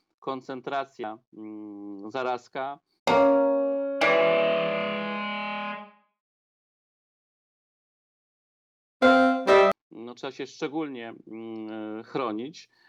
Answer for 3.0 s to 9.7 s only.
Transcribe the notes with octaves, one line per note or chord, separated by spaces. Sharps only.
A#3 C#4
E3 G#3 D5
C4 F5
G3 C5 D#5 E5